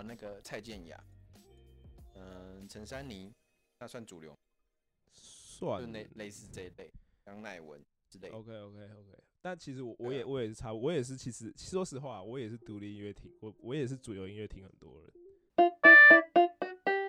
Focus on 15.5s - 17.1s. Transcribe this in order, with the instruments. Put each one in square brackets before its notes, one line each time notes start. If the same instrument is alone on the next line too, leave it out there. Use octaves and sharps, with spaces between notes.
[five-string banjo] F4
[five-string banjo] E4 [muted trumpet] D5
[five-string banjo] E4
F4
F#4
G4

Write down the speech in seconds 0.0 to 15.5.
那个蔡健雅，嗯，陈珊妮，那算主流，算就类类似这一类，杨乃文之类。OK OK OK。但其实我我也我也是差，我也是其实说实话，我也是独立音乐听，我我也是主流音乐听很多人。